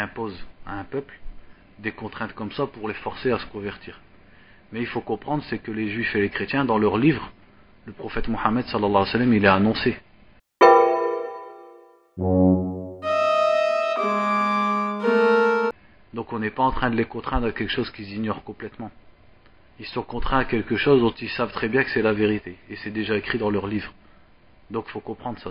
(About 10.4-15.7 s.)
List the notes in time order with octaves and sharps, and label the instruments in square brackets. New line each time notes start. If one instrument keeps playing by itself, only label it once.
[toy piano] F4 G#4 A#4 B4 E5 G5
[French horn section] F#2
[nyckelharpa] D#5 E5
G#3 D6
A3 A#4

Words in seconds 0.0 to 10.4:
impose à un peuple des contraintes comme ça pour les forcer à se convertir. Mais il faut comprendre, c'est que les juifs et les chrétiens, dans leurs livres, le prophète Mohammed sallallahu alayhi wa sallam, il est annoncé.